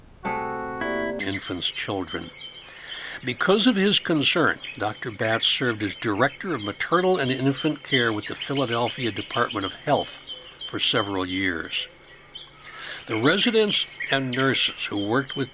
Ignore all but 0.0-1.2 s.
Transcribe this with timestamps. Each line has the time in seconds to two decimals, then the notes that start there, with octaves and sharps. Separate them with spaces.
0.25 C3 A3 F#4 G#4
0.81 A#3 E4 G4 D5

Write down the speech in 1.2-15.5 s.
Infants, Children. Because of his concern, Dr. Batts served as Director of Maternal and Infant Care with the Philadelphia Department of Health for several years. The residents and nurses who worked with